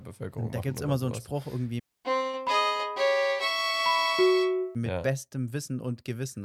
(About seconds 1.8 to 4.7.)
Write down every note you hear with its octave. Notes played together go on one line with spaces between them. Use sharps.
C4
G#4 D#5 B5
G4 C#5
E5 C#6
B5
F#4